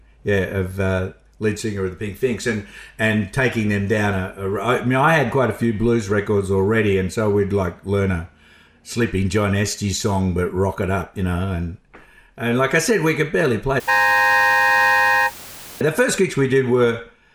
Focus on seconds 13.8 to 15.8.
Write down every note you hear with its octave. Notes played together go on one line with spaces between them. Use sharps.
C5 G#5 A#5